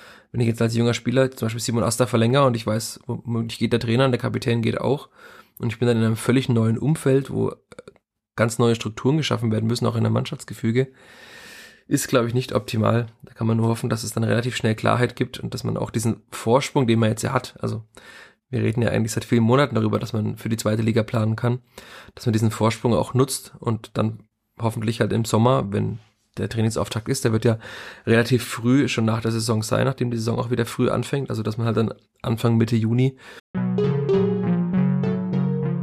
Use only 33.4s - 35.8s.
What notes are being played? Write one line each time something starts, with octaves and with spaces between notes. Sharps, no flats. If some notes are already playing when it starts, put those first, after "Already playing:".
B2 F#3
G#4
C#3 F3 A4
G4
A#2 F#3 G#4
A#2 F3
C#3 F#3
A2 F#3 A4
C#3 F#3 A#4
C#3 F3